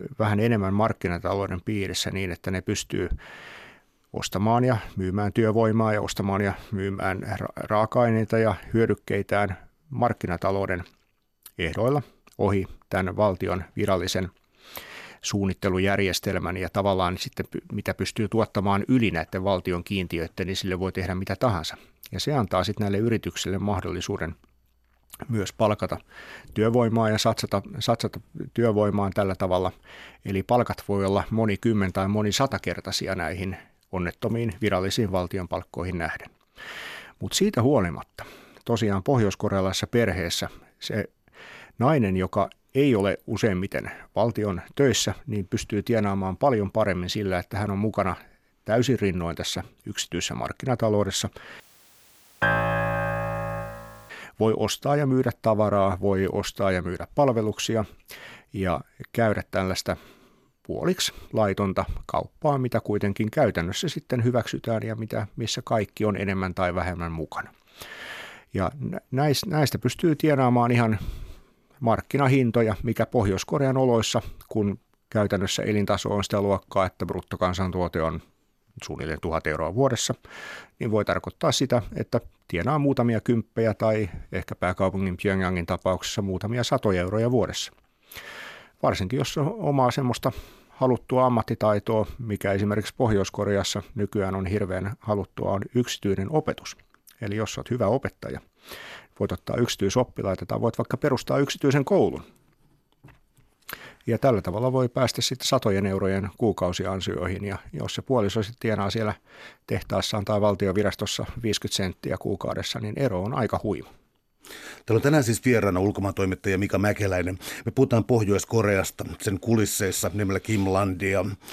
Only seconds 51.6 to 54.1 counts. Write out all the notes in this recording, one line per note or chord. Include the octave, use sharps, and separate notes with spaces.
A1 G6 G#6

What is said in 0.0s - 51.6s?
vähän enemmän markkinatalouden piirissä niin, että ne pystyy ostamaan ja myymään työvoimaa ja ostamaan ja myymään raaka-aineita ja hyödykkeitään markkinatalouden ehdoilla ohi tämän valtion virallisen suunnittelujärjestelmän ja tavallaan sitten mitä pystyy tuottamaan yli näiden valtion kiintiöiden, niin sille voi tehdä mitä tahansa. Ja se antaa sitten näille yrityksille mahdollisuuden myös palkata työvoimaa ja satsata, satsata työvoimaan tällä tavalla. Eli palkat voi olla moni kymmen tai moni satakertaisia näihin onnettomiin virallisiin valtion palkkoihin nähden. Mutta siitä huolimatta, tosiaan pohjois-korealaisessa perheessä se nainen, joka ei ole useimmiten valtion töissä, niin pystyy tienaamaan paljon paremmin sillä, että hän on mukana täysin rinnoin tässä yksityisessä markkinataloudessa.